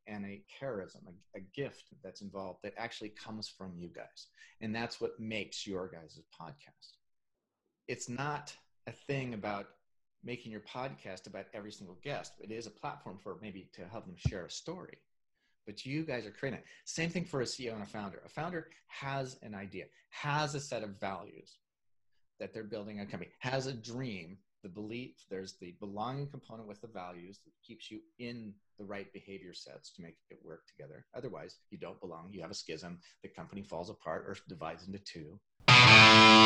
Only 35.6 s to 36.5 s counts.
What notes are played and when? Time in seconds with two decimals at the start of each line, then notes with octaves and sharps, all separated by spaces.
35.69 B2
35.87 A2